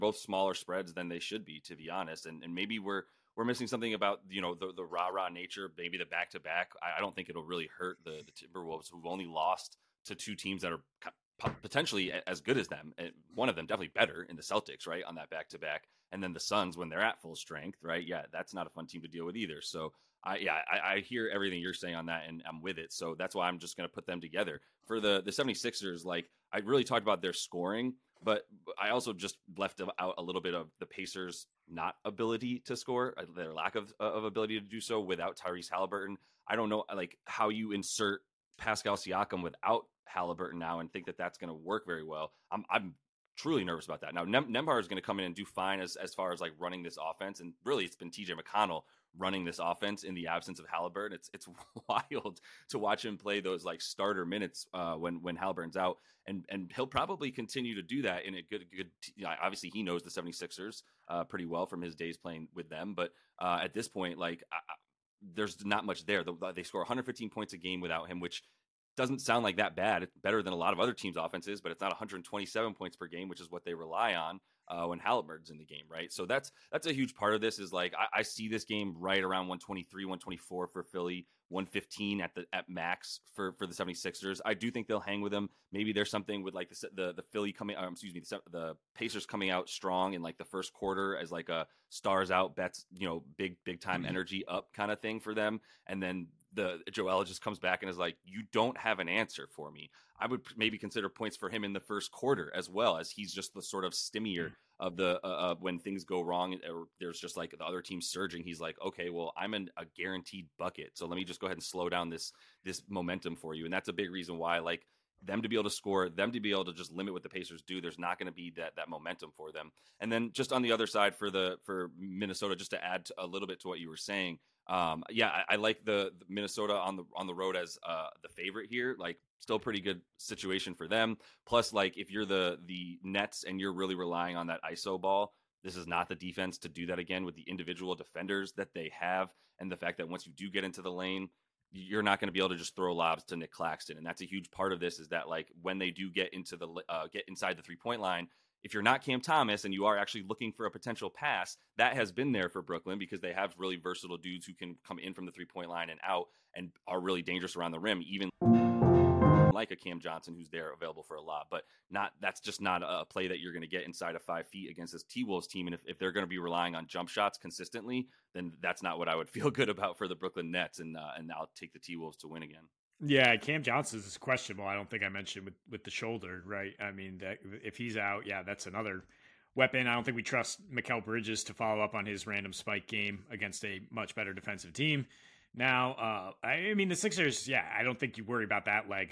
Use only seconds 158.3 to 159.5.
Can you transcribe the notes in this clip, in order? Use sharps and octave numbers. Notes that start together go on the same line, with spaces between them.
A#2 F3
F2 C3 F3
G#2 D#3 C5